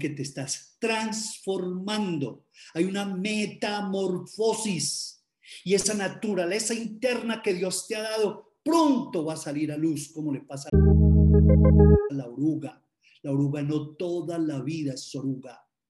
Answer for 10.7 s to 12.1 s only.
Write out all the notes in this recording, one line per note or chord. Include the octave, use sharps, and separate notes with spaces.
D#2 D#3 G#3 G4
G#4
C5
C5
G#4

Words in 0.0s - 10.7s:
que te estás transformando. Hay una metamorfosis y esa naturaleza interna que Dios te ha dado pronto va a salir a luz, como le pasa